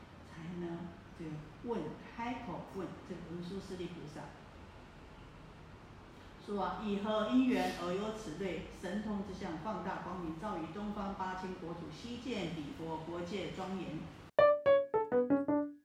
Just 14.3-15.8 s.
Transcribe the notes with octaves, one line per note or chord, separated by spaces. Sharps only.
D5
C#5
A4
B3
C#4
D4